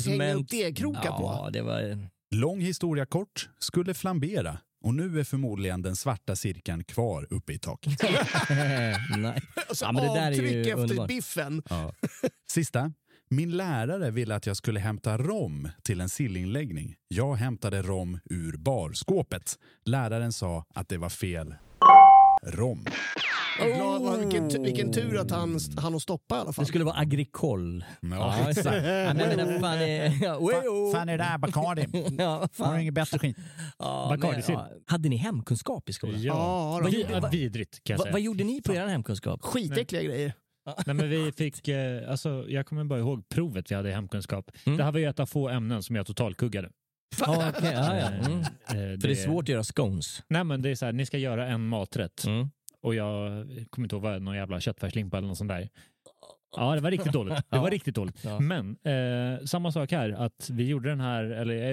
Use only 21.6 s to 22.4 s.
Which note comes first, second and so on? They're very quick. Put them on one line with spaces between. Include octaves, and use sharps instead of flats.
C#6 C6 G5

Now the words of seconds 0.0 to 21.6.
hänga upp degkrokar på. Ja, det var... Lång historia kort, skulle flambera och nu är förmodligen den svarta cirkeln kvar uppe i taket. Nej. Alltså, Ja, men det där är ju efter biffen. Sista. Min lärare ville att jag skulle hämta rom till en sillinläggning. Jag hämtade rom ur barskåpet. Läraren sa att det var fel